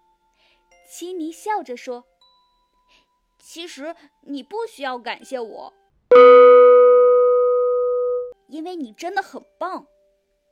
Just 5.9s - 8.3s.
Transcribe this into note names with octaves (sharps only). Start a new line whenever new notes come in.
B4 D#6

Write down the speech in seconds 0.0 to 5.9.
奇尼笑着说：“其实你不需要感谢我，